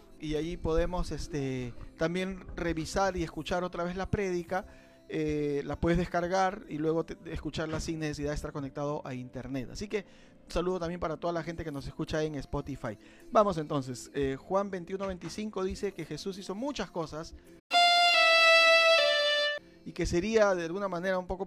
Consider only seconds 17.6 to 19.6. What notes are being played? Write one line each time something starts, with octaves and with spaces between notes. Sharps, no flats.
F5
E5
D5